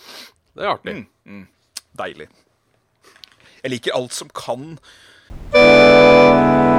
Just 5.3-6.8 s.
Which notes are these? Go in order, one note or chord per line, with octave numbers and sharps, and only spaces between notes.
D3 G#3 B3 E4 B4 D5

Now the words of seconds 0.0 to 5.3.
Det er artig. Deilig. Jeg liker alt som kan